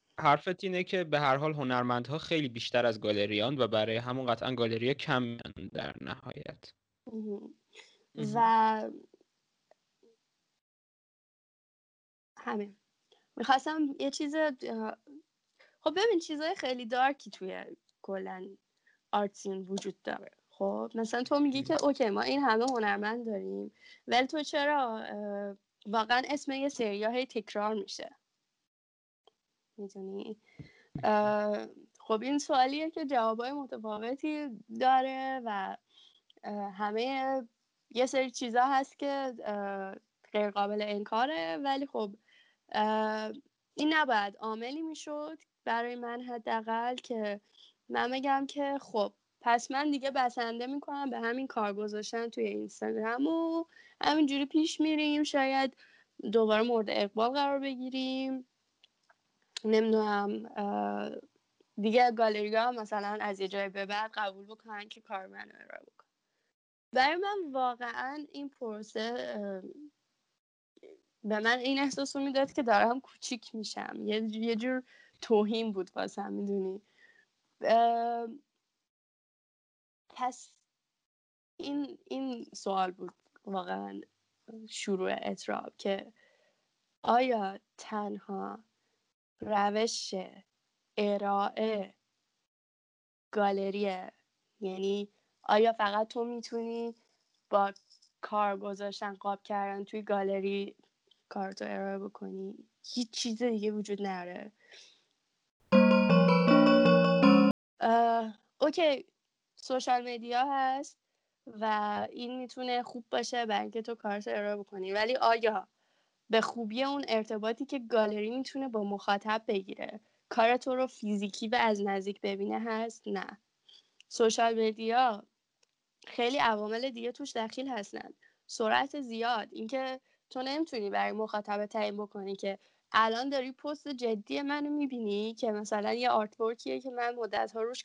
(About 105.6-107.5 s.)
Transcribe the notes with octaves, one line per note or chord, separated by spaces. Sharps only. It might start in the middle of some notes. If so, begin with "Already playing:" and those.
G3 A#3 C5 C6
C5 C6
F3 C#5 C#6
B4 B5
A#3 D4 C#5 C#6
C#5 C#6
F3 C#5 C#6
C#5 C#6
G#3 C#4 C5 C6